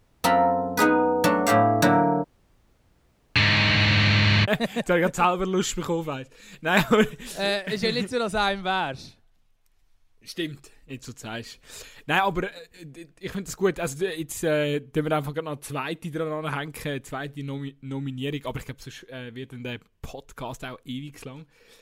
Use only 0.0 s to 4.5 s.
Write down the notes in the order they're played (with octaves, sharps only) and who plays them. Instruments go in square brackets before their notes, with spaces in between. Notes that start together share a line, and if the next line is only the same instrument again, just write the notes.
[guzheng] F#2 C4 F4 A4 A#5 B5
B3 D#4 G#4 B4
F#3 A3 D4
A2 E4 G4 F5
D3 F#3 A#3 E4
[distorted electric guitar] G#2 D3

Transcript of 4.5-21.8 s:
Jetzt habe ich selber Lust bekommen. weiss. Nein, aber äh, ist ja nicht so, dass einem wärst. Stimmt, jetzt so zeigst. Nein, aber äh, ich finde das gut. Also jetzt äh, tun wir einfach noch eine zweite dran anhängen, eine zweite Nomi Nominierung. Aber ich glaube, sonst äh, wird dann der Podcast auch ewig lang.